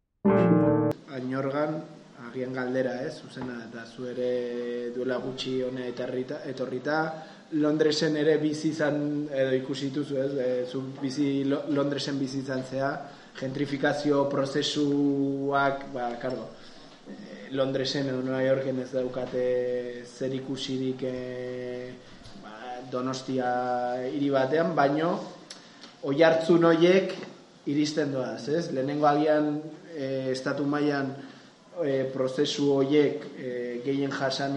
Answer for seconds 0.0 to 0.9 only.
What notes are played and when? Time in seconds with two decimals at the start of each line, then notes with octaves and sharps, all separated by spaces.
0.25 A#2 G3 A3 D4
0.38 F3
0.50 D#3
0.63 A#2 A3 D4